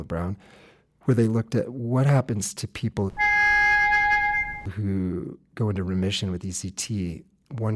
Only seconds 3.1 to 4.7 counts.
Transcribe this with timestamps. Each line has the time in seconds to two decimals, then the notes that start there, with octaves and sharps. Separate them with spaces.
3.19 G#5 C7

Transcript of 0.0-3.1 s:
at Brown, where they looked at what happens to people